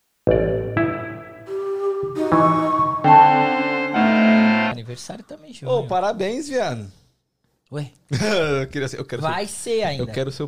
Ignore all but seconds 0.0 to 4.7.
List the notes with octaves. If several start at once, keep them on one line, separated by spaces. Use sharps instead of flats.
A1 D5
E4
G4
D#4 F#4
E3 C#6
D3 C4 C5 G5 A5
C#4
A2 A3 B3 D#4 F4 C5 F#5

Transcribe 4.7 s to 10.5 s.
aniversário também, junho. Ô, parabéns, viado. Ué, eu, queria ser, eu quero vai ser, ser ainda. eu quero ser o